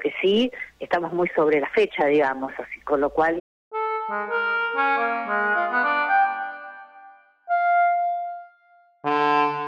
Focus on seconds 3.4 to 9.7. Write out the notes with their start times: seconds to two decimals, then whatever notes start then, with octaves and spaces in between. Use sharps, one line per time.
3.73 A4
4.10 G#3
4.30 A#4
4.76 C#4
4.98 A#3
5.27 G#3
5.55 F4
5.71 B3
5.84 D4
6.09 G5
7.50 F5
9.05 D3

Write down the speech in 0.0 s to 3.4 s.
que sí, estamos muy sobre la fecha, digamos, así, con lo cual